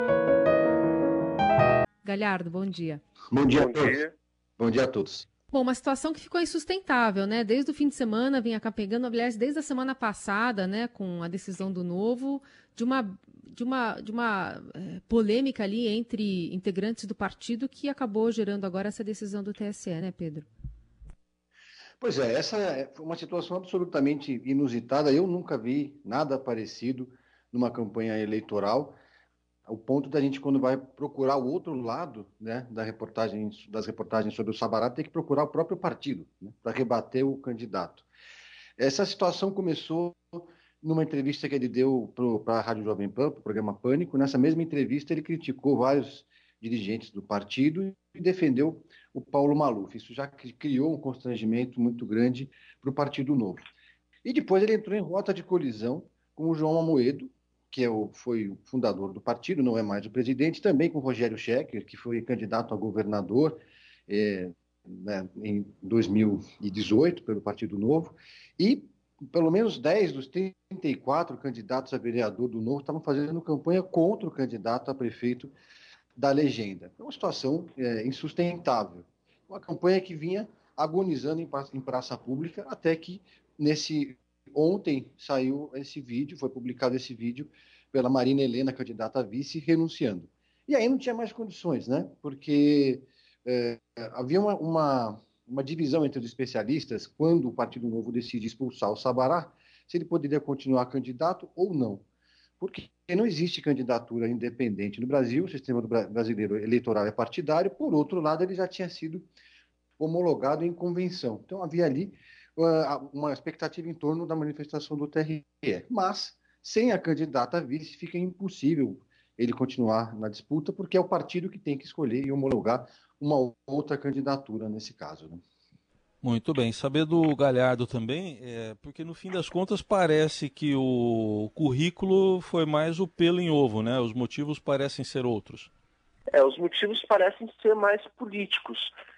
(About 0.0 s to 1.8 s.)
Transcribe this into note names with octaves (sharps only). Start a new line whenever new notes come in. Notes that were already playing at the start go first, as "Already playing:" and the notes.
Already playing: A#3 B4
E3 C#5
C#4 C#5
E3 D#5
A#3
E3
C#4
E3
G#3 G5
E5
B2 D#5
E5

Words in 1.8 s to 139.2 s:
Galhardo, bom dia. Bom dia a todos. Bom dia a todos. Bom, uma situação que ficou insustentável, né? Desde o fim de semana vinha pegando, aliás, desde a semana passada, né, com a decisão do novo, de uma, de uma, de uma é, polêmica ali entre integrantes do partido que acabou gerando agora essa decisão do TSE, né, Pedro? Pois é, essa é uma situação absolutamente inusitada. Eu nunca vi nada parecido numa campanha eleitoral o ponto da gente, quando vai procurar o outro lado né, da reportagem, das reportagens sobre o Sabará, ter que procurar o próprio partido né, para rebater o candidato. Essa situação começou numa entrevista que ele deu para a Rádio Jovem Pan, para o programa Pânico. Nessa mesma entrevista, ele criticou vários dirigentes do partido e defendeu o Paulo Maluf. Isso já criou um constrangimento muito grande para o Partido Novo. E depois ele entrou em rota de colisão com o João Amoedo, que é o, foi o fundador do partido, não é mais o presidente, também com Rogério Schecker, que foi candidato a governador é, né, em 2018 pelo Partido Novo, e pelo menos 10 dos 34 candidatos a vereador do Novo estavam fazendo campanha contra o candidato a prefeito da legenda. É uma situação é, insustentável. Uma campanha que vinha agonizando em, em praça pública até que nesse Ontem saiu esse vídeo, foi publicado esse vídeo pela Marina Helena, candidata a vice, renunciando. E aí não tinha mais condições, né? Porque é, havia uma, uma, uma, divisão entre os especialistas quando o Partido Novo decide expulsar o Sabará, se ele poderia continuar candidato ou não. porque não existe candidatura independente no Brasil, o sistema brasileiro eleitoral é partidário, por outro lado, ele já tinha sido homologado em convenção. Então havia ali uh, uma expectativa em torno da manifestação do TRE. Mas, sem a candidata a vice, fica impossível ele continuar na disputa, porque é o partido que tem que escolher e homologar uma outra candidatura nesse caso. Né? Muito bem. Saber do Galhardo também, é, porque no fim das contas parece que o currículo foi mais o pelo em ovo, né? Os motivos parecem ser outros. É, os motivos parecem ser mais políticos,